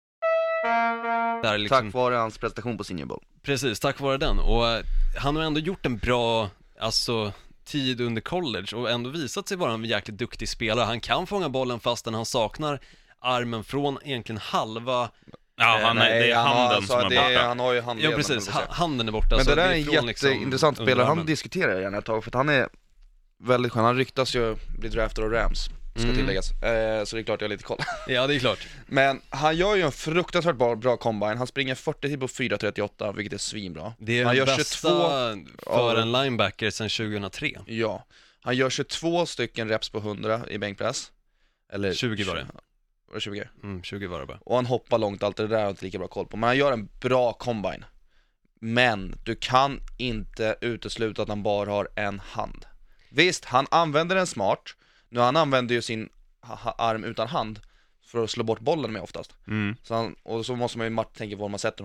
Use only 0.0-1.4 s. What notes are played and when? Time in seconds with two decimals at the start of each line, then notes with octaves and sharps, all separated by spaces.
0.23 E5
0.64 A#3
1.03 A#3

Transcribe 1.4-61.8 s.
är liksom, Tack vare hans prestation på Senior Bowl. precis, tack vare den. Och eh, han har ändå gjort en bra, alltså, tid under college och ändå visat sig vara en jäkligt duktig spelare. Han kan fånga bollen fastän han saknar armen från egentligen halva, ja, han är, det är han har handen alltså- som är det borta. Han har ju ja handleden. precis, jag på att ha, handen är borta. Men det där är en liksom jätteintressant spelare, han diskuterar gärna ett tag för att han är väldigt skön, han ryktas ju bli draftad av Rams, ska Mm. tilläggas. Eh, så det är klart jag har lite koll. Ja, det är klart. Men han gör ju en fruktansvärt bra, bra combine, han springer 40 tid på 4.38, vilket är svinbra. Det är han gör bästa 22, för en linebacker sedan 2003. ja, han gör 22 stycken reps på 100 i bänkpress. Eller 20 var det. Var det 20? Mm, 20 var det bara. Och han hoppar långt, allt det där har jag inte lika bra koll på. Men han gör en bra combine. Men du kan inte utesluta att han bara har en hand. Visst, han använder den smart. Nu han använder ju sin arm utan hand för att slå bort bollen med oftast. Mm. Så han, och så måste man ju tänka på var man sätter